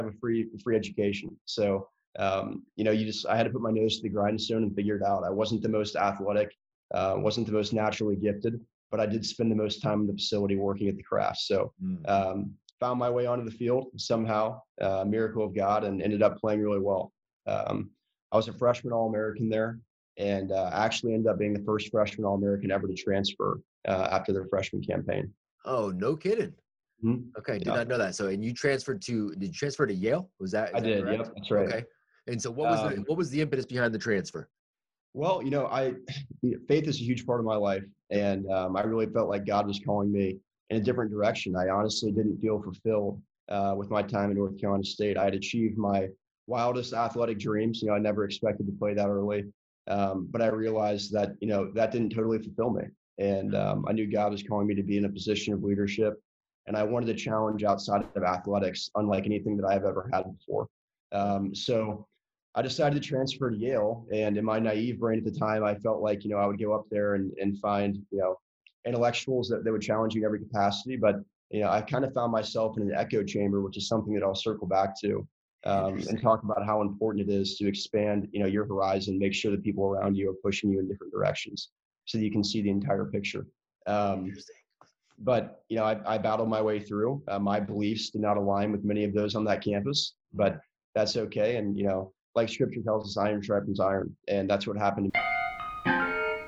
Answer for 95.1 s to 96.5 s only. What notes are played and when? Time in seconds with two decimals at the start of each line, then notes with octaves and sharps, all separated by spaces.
95.15 F5 F#5 D#6
95.60 D#6
95.86 F3 C4 G#5 A5 G6
96.00 D#4 A4 F6